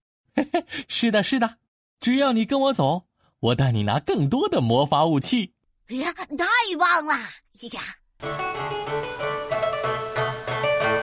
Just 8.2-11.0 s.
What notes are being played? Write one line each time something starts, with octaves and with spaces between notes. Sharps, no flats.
D3 A3 E4
F#4
D3 A3 G#4
G#4
D3 A3 A4
B4
D3 A3 D5
B2 A3 E5
E5
D5
B2 A3 E5
B2 A3
B2 A3 E5
D5
A2 F#3 A3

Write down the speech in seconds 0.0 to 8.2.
嘿嘿，是的，是的，只要你跟我走，我带你拿更多的魔法武器。呀，太棒了！呀，